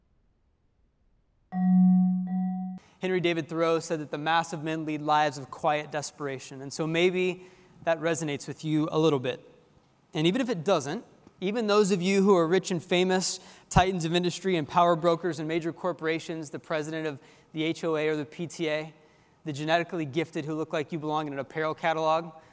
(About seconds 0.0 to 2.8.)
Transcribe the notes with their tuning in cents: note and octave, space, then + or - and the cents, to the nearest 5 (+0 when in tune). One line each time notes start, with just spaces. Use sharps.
F#3 -15
F#3 +5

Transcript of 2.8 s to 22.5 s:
Henry David Thoreau said that the mass of men lead lives of quiet desperation. And so maybe that resonates with you a little bit. And even if it doesn't, even those of you who are rich and famous, titans of industry and power brokers and major corporations, the president of the HOA or the PTA, the genetically gifted who look like you belong in an apparel catalog,